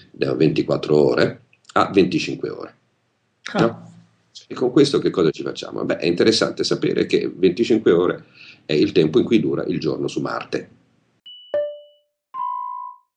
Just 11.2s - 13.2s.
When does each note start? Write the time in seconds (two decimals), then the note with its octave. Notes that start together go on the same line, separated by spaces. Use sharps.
11.26 F#7
11.54 D5
12.34 B5 C6